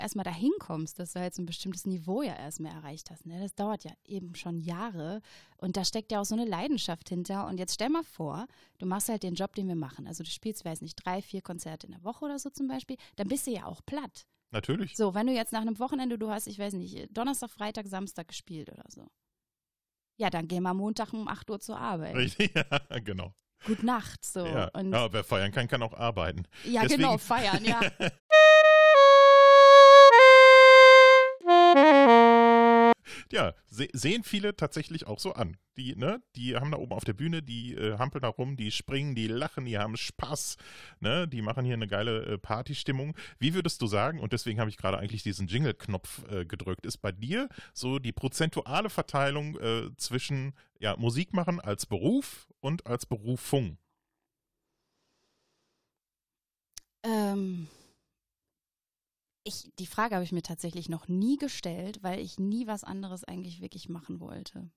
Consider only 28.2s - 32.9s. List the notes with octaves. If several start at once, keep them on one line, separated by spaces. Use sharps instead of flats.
D#5
D#5
C#5
A#4
C5
F4
C#4
D#4
C#4
A#3